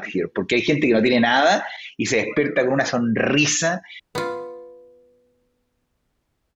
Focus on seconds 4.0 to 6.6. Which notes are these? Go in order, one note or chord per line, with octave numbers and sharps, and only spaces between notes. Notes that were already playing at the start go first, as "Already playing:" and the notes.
B3 F4